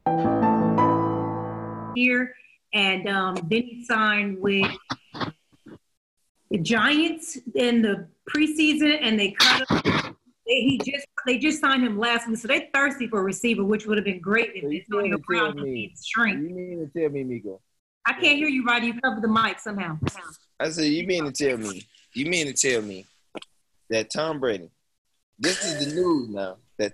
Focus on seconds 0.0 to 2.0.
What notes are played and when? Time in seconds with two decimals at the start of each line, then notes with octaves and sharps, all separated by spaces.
0.06 E3 G5
0.24 A1
0.42 A2 A5
0.60 E3
0.78 A1 B5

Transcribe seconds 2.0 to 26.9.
year, and um, then he signed with the Giants in the preseason, and they cut him. They, he just they just signed him last week, so they're thirsty for a receiver, which would have been great if You Antonio can't Brown tell me. didn't shrink. You mean to tell me, Miko? I can't hear you, Roddy. You covered the mic somehow. I said, you mean to tell me? You mean to tell me that Tom Brady? This is the news now. That